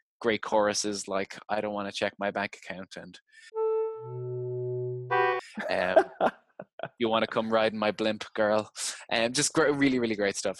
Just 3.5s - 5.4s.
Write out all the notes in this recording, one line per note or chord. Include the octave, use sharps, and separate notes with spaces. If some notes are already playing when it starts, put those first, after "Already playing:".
A4
B2
F#4 G4 B4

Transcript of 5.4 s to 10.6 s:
um, you want to come ride in my blimp, girl? And um, just great, really, really great stuff.